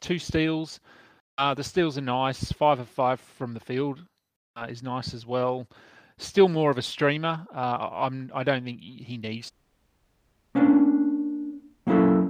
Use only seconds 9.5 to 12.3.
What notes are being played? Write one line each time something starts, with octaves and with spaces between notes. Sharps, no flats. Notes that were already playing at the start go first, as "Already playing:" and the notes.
A#3 C#4 D4
F#3 A#3 C#4 E4 A4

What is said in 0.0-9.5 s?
two steals. Uh, the steals are nice. Five of five from the field uh, is nice as well. Still more of a streamer. Uh, I'm. I don't think he needs